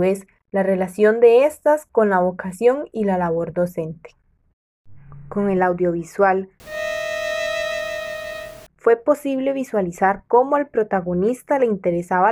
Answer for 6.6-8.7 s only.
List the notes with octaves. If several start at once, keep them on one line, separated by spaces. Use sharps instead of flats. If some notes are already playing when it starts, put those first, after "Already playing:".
D#5 E5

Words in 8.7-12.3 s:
fue posible visualizar cómo al protagonista le interesaba